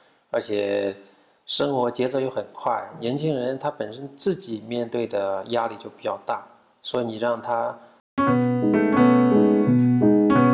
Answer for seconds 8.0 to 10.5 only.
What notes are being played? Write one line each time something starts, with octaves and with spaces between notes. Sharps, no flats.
C#4
B2 B3
G#3 D#4
A3
C#4
B2 B3
G#3 D#4
B2
G#3 D#4
C#4
B2 B3